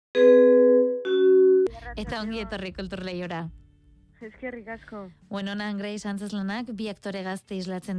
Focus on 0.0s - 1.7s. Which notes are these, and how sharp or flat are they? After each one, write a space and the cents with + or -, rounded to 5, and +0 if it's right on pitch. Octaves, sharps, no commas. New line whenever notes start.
C4 -25 G#4 +0 B4 +0
C#4 +0 F#4 +25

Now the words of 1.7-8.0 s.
bai, eta ongi etorri kulturleiora. Eskerrik asko. Bueno, nan Grace Antzeslenak bi aktore gazte islatzen